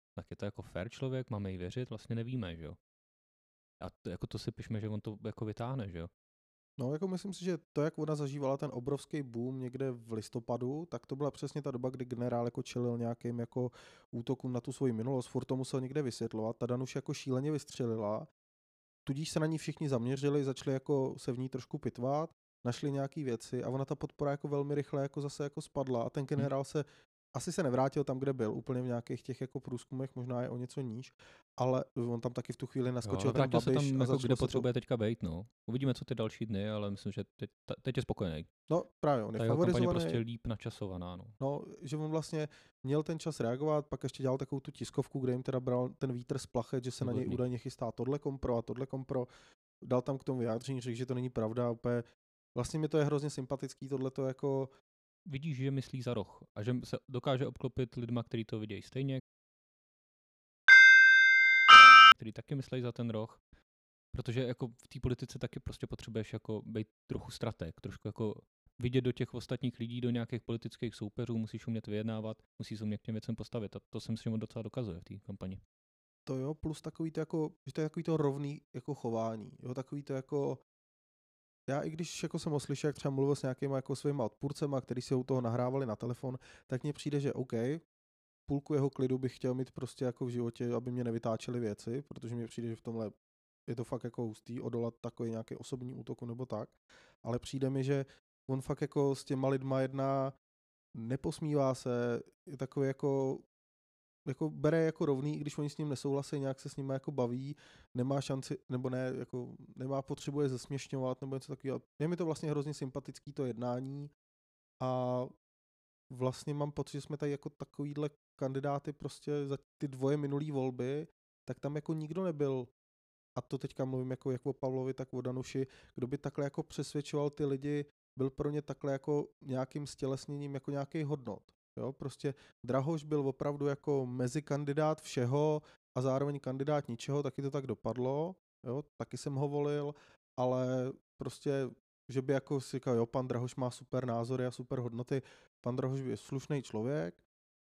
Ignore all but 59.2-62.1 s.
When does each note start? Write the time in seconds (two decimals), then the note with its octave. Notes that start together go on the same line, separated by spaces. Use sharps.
60.68 G6 C7
61.69 D#6 E6 G6 D7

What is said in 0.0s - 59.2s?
tak je to jako fair člověk, máme jí věřit, vlastně nevíme, že jo. A to, jako to si pišme, že on to jako vytáhne, že jo. No, jako myslím si, že to, jak ona zažívala ten obrovský boom někde v listopadu, tak to byla přesně ta doba, kdy generál jako čelil nějakým jako útokům na tu svoji minulost, furt to musel někde vysvětlovat, ta Danuš jako šíleně vystřelila, tudíž se na ní všichni zaměřili, začali jako se v ní trošku pitvat, našli nějaké věci a ona ta podpora jako velmi rychle jako zase jako spadla a ten hm. generál se asi se nevrátil tam, kde byl, úplně v nějakých těch jako průzkumech, možná je o něco níž, ale on tam taky v tu chvíli naskočil jo, ten Babiš se tam, jako kde potřebuje to... teďka být, no. Uvidíme, co ty další dny, ale myslím, že teď, teď je spokojený. No právě, on je Ta favorizovaný. je prostě líp načasovaná, no. No, že on vlastně měl ten čas reagovat, pak ještě dělal takovou tu tiskovku, kde jim teda bral ten vítr z plachet, že se Výborný. na něj údajně chystá tohle kompro a tohle kompro. Dal tam k tomu vyjádření, řekl, že to není pravda, úplně Vlastně mi to je hrozně sympatický, tohle to jako vidíš, že myslí za roh a že se dokáže obklopit lidma, kteří to vidějí stejně,